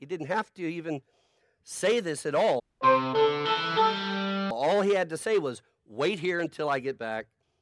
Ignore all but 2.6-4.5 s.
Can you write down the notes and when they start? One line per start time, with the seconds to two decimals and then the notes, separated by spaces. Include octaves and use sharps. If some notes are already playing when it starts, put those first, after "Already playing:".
2.83 C3 C5
3.14 D3 A4
3.45 E3 A4
3.77 G3 A4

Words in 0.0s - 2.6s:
He didn't have to even say this at all.